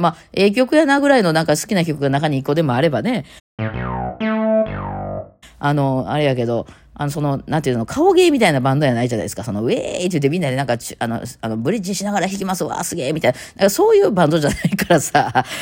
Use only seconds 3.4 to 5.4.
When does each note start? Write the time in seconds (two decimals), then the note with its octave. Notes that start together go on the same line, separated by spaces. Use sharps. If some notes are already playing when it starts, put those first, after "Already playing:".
3.59 A2
3.74 B1
4.20 A3
4.66 G1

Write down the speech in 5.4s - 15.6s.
あの、あれれやけど、あの、その、なんていうの、顔芸みたいなバンドやないじゃないですか。その、ウェーイって言ってみんなでなんか、あの、あの、ブリッジしながら弾きますわ、すげえ、みたいな。なんかそういうバンドじゃないからさ、